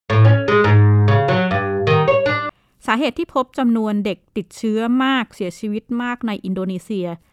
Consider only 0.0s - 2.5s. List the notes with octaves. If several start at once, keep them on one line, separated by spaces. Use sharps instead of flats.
A2
C#4
G#3
G#2
C#3
F#3
G2
D#3
C#5
D4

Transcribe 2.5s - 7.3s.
สาเหตุที่พบจำนวนเด็กติดเชื้อมากเสียชีวิตมากในอินโดนีเซีย